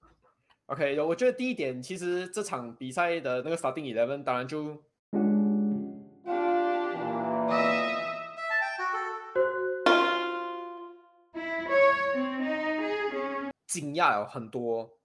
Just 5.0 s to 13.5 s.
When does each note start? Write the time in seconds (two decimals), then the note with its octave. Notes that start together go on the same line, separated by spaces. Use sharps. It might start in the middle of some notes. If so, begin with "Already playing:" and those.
5.13 G#3 C#4 D4 F4 G4 F#5
6.27 D4 F4 G4
6.94 A#2 E3
7.49 D#5 E5
8.37 E5
8.50 A5
8.61 G5
8.79 F#4
8.93 A4
9.35 F#4 C5 F#6
9.86 F4
11.36 E4
11.70 C#5
12.13 C4
12.42 D#4
12.82 G#4
13.13 C#4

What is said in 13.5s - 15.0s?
惊讶了很多